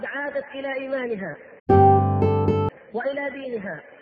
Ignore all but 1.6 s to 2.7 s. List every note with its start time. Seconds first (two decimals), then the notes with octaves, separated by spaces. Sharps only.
1.69 G2 D3 A3 C4 G4
2.22 A4
2.48 A4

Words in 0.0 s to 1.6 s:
عادت إلى إيمانها.